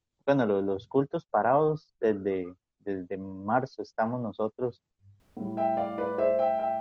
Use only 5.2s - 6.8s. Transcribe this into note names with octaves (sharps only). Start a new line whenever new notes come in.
A2 G3
E5 G5
D5 F5
B4 D5
C5 E5
E5 G5
E5 G5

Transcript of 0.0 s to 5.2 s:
Bueno, los, cultos parados desde, desde marzo estamos nosotros